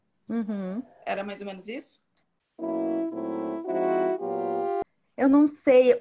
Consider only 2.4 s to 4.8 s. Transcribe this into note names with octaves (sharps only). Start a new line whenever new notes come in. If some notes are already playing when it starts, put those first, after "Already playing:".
B2 F#3 A#3 C#4 E4
A#2 F#3 A3 C4 D#4 E4
F3 G#3 C4 D#4 E4 F#4
A#2 F#3 B3 F4 G4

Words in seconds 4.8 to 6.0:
Eu não sei.